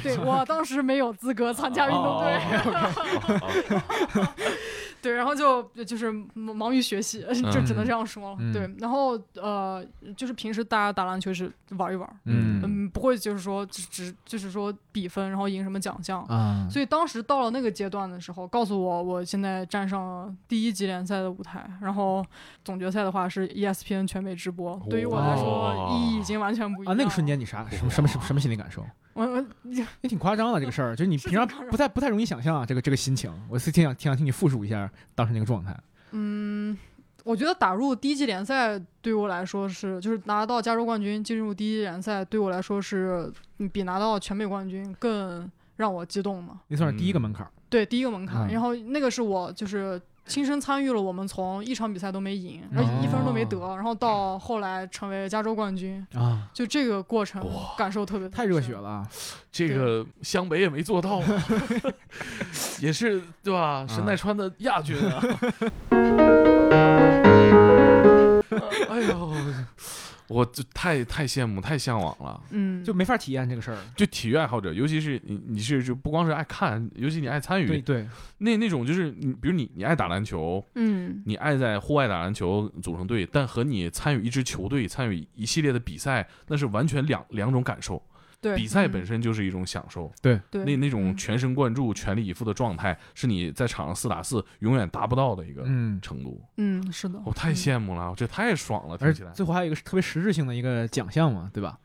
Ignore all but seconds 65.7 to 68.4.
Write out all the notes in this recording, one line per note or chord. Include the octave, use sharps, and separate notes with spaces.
A#3 F#4
G#4
D#4
A#4
D#4 B4
C#5
D#3
C#5
C#4 B4
G#2 A#4
G#2 G#4
B4
C#4
B4
G#3 G#4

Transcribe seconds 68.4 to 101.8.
哎呦，我就太太羡慕、太向往了。嗯，就没法体验这个事儿。就体育爱好者，尤其是你，你是就不光是爱看，尤其你爱参与，对对，那那种就是你，比如你你爱打篮球，嗯你爱在户外打篮球组成队，但和你参与一支球队、参与一系列的比赛，那是完全两两种感受。对，比赛嗯本身就是一种享受，对那那种嗯全神贯注、全力以赴的状态，是你在场上四打四永远达不到的一个嗯，程度。嗯是的，我太嗯羡慕了，这太爽了，听而起来。最后还有一个特别实质性的一个奖项嘛，对吧？